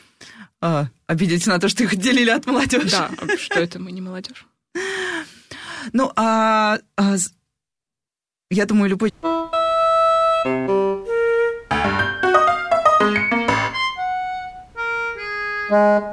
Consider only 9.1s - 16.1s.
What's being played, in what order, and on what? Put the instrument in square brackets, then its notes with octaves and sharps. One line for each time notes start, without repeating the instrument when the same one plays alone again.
[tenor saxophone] E4
E5
C3
G3
[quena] A#4
[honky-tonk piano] D2
G2
G6
F#4
D#5
F5
E5
D#5
G#3
C#7
A#3
A1
[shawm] C6
F#5
A#4
G#4
[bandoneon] G#3